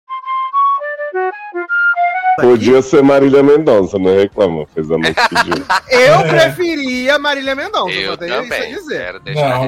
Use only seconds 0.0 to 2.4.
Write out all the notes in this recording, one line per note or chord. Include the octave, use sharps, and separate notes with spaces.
C6
C6
C#6
D5
D5
F#4
G#5
F4
F6
F5
F#5